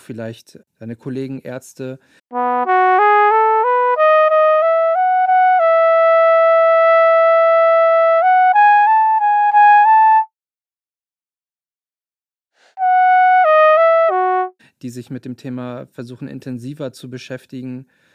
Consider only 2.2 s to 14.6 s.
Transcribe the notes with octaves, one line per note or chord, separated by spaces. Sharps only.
B3
F#4
G#4
A4
B4
D#5
D#5
E5
F#5
F#5
E5
F#5
G#5
A5
G#5
G#5
A5
F#5
D#5
E5
F#4